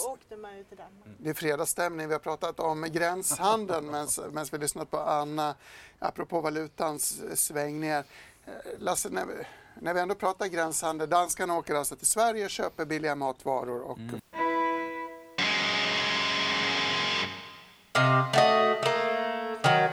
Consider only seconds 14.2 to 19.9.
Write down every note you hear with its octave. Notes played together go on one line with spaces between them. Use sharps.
E4 B4
F#2 G#3
C3 D#5 F5
A3 F#4 D#5
A3 A#3
D#3 F#3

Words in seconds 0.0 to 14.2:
då åkte man ju till Danmark. Mm. Det är fredagsstämning. Vi har pratat om gränshandeln medan vi lyssnat på Anna apropå valutans svängningar. Eh, Lasse, när vi, när vi ändå pratar gränshandel, danskarna åker alltså till Sverige, köper billiga matvaror och mm.